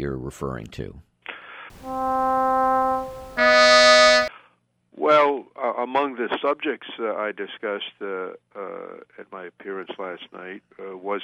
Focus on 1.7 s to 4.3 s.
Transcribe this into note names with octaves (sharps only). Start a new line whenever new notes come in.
C4
B3 D#5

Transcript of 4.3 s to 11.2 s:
Well, uh, among the subjects uh, I discussed uh, uh, at my appearance last night uh, was